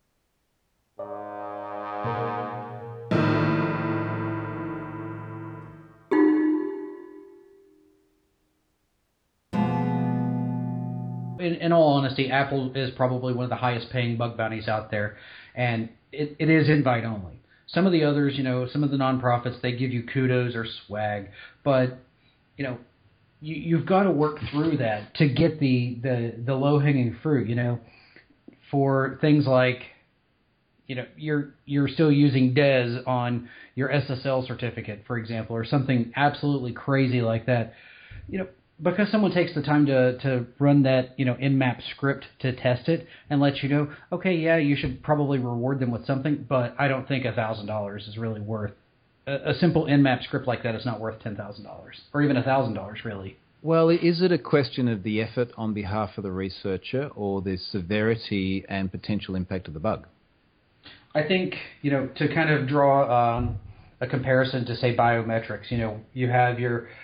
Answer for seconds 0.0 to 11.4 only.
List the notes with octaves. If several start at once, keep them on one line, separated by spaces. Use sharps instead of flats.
G#2 D5
A#2 A#4
A#1 A2 D#3
D#4 F4 G4
B2 F3 G#3 A#3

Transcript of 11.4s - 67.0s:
in, in all honesty, Apple is probably one of the highest paying bug bounties out there, and it, it is invite only. Some of the others, you know, some of the nonprofits they give you kudos or swag, but you know, you, you've got to work through that to get the the the low hanging fruit. You know, for things like you know you're you're still using DES on your SSL certificate, for example, or something absolutely crazy like that, you know, because someone takes the time to to run that you know nmap script to test it and let you know, okay, yeah, you should probably reward them with something, but I don't think a thousand dollars is really worth a, a simple nmap script like that is not worth ten thousand dollars or even thousand dollars really. Well, is it a question of the effort on behalf of the researcher or the severity and potential impact of the bug? I think you know to kind of draw um, a comparison to say biometrics. You know, you have your